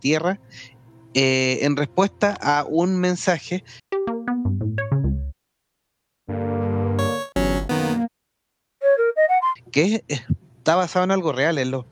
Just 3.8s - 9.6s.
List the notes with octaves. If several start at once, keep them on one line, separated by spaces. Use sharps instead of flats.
G4
A#3
B3
G2
A2
C#5
C#3
C#2
G2 D3 A#3
C#5
G1 E2 F#3 C#4
B1 F#2 D#3 A#3 B3
C#5
A#4
D#5
F#5
C6